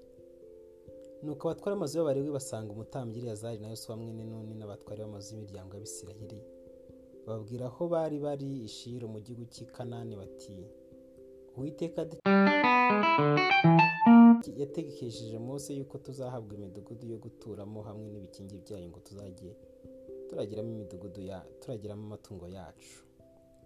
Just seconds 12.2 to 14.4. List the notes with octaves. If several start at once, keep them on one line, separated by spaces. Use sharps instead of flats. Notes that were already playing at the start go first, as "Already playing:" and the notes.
G3
D4
B3
G#3
E4
D3
F#4
G5
E3
A5
A#3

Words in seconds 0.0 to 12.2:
Nuko abatwara amazu y'abarewi basanga umutambyi Eleyazari na Yosuwa mwene nuni n'abatwari b'amazu y'imiryango y'abisirayeli. Bababwira aho bari bari ishiro mu gihugu cy'i kanani bati uwiteka